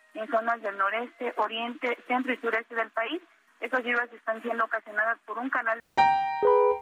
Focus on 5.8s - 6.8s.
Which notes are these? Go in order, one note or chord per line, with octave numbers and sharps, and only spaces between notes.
G5 A#5
G#4 B4 B5